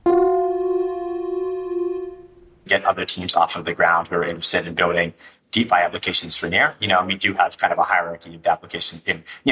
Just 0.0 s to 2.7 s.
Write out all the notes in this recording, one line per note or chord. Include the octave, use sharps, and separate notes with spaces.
F4 F#4